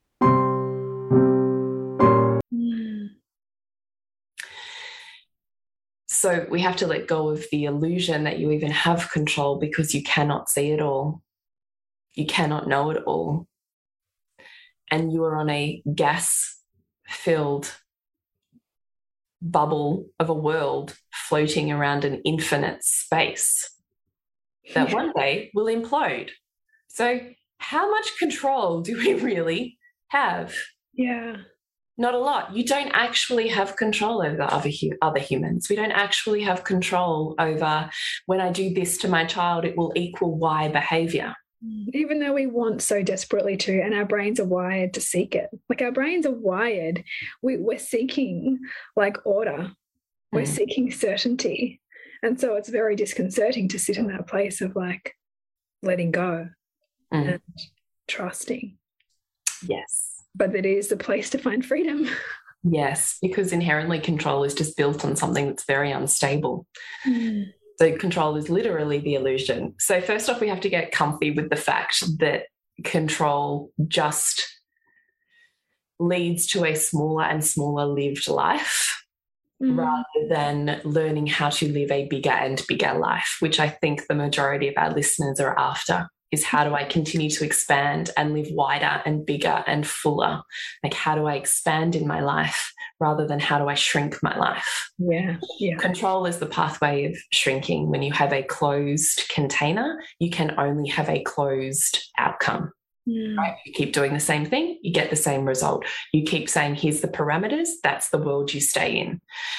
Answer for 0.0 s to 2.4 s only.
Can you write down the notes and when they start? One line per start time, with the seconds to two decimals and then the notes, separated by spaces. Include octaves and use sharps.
0.21 C3 G3 C4 C6
1.10 C3 G3 C4
1.99 A#2 G3 A#3 C#4 C6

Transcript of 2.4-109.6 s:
Mm. So we have to let go of the illusion that you even have control because you cannot see it all. You cannot know it all. And you are on a gas filled bubble of a world floating around an infinite space that one day will implode. So, how much control do we really have? Yeah. Not a lot. You don't actually have control over other, other humans. We don't actually have control over when I do this to my child, it will equal Y behavior even though we want so desperately to and our brains are wired to seek it like our brains are wired we, we're seeking like order we're mm. seeking certainty and so it's very disconcerting to sit in that place of like letting go mm. and trusting yes but it is the place to find freedom yes because inherently control is just built on something that's very unstable mm. So control is literally the illusion. So first off, we have to get comfy with the fact that control just leads to a smaller and smaller lived life mm. rather than learning how to live a bigger and bigger life, which I think the majority of our listeners are after is how do I continue to expand and live wider and bigger and fuller? Like, how do I expand in my life rather than how do I shrink my life? Yeah. Yeah. Control is the pathway of shrinking. When you have a closed container, you can only have a closed outcome. Mm. Right? You keep doing the same thing, you get the same result. You keep saying, here's the parameters, that's the world you stay in.